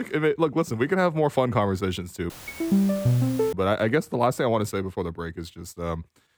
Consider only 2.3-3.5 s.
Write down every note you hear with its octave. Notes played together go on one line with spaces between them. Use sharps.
C#7
E4
G3
D5
B2
C4
A4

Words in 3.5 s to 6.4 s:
But I, I guess the last thing I want to say before the break is just, um,